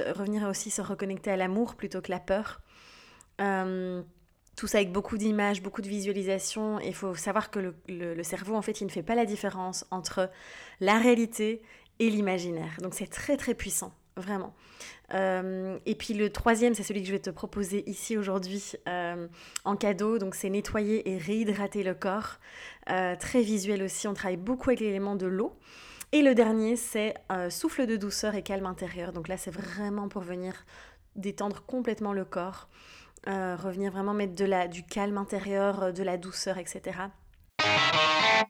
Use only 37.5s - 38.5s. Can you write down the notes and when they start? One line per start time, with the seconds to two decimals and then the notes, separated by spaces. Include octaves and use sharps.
37.60 G#2 D#4
37.77 D#3 E4
37.94 D#3 E3
38.07 D#3
38.19 A3 C4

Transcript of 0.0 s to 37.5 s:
revenir aussi se reconnecter à l'amour plutôt que la peur. Tout ça avec beaucoup d'images, beaucoup de visualisations. Il faut savoir que le, cerveau, en fait, il ne fait pas la différence entre la réalité et l'imaginaire. Donc c'est très très puissant, vraiment. Euh, et puis le troisième, c'est celui que je vais te proposer ici aujourd'hui euh, en cadeau. Donc c'est nettoyer et réhydrater le corps. Euh, très visuel aussi, on travaille beaucoup avec l'élément de l'eau. Et le dernier, c'est souffle de douceur et calme intérieur. Donc là, c'est vraiment pour venir détendre complètement le corps. revenir vraiment mettre de du calme intérieur, de la douceur, etc.